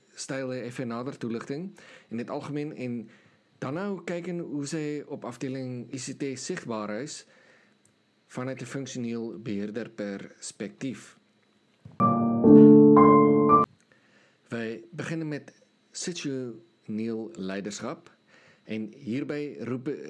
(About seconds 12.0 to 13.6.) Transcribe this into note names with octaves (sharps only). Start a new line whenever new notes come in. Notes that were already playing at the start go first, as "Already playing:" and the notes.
Already playing: A#2 G3 A#3 D6
D3 A3
C6
D6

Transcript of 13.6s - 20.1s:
Wij beginnen met situationeel leiderschap. En hierbij roep,